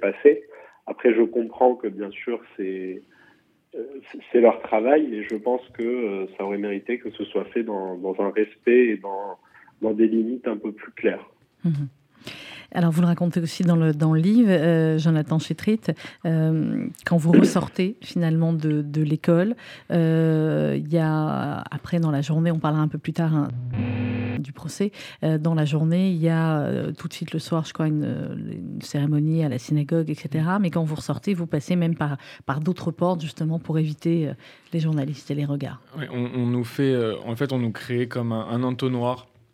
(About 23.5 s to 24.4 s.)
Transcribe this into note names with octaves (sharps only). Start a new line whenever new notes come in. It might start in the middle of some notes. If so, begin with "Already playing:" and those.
Already playing: B2
G#2 G#3 B3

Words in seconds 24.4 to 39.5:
du procès, euh, dans la journée, il y a euh, tout de suite le soir, je crois, une, une, cérémonie à la synagogue, etc. Mais quand vous ressortez, vous passez même par, par d'autres portes, justement, pour éviter euh, les journalistes et les regards. Oui, on, on, nous fait, en fait, on nous crée comme un, un entonnoir